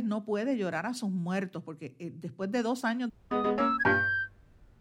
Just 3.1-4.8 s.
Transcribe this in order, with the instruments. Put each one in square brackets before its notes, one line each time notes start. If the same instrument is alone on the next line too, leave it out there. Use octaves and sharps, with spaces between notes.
[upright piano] G#3 B3 [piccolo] D#6
[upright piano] G#3 B3
[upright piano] A#3 C#4 [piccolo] E6
[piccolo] G#6
[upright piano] G2 A#2 [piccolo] G6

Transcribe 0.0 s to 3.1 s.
no puede llorar a sus muertos porque eh, después de dos años